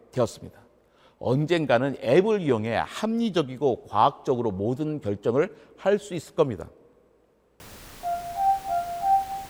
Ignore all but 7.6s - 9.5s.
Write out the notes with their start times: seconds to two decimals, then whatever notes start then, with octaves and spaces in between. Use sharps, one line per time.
8.04 F5
8.37 G5
8.70 F5
9.02 G5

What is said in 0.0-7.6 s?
되었습니다. 언젠가는 앱을 이용해 합리적이고 과학적으로 모든 결정을 할수 있을 겁니다.